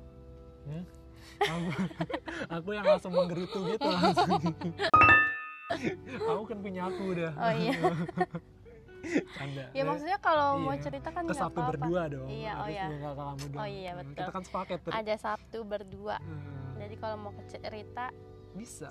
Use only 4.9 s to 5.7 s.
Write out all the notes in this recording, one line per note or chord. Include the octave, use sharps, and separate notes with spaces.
D#6
E7
A6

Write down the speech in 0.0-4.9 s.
Hmm? aku, aku yang langsung menggerutu gitu langsung.